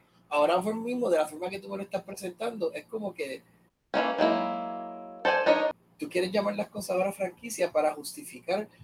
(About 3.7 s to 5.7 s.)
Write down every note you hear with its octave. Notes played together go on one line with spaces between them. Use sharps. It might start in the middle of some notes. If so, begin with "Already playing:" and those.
E3 G#3 A#3 C#4
F#3 G#3 A#3 E4
A4 C5 D5 G#5
D4 D#4 A#4 C#5 D#5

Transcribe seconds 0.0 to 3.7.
ahora mismo, de la forma que tú me lo estás presentando, es como que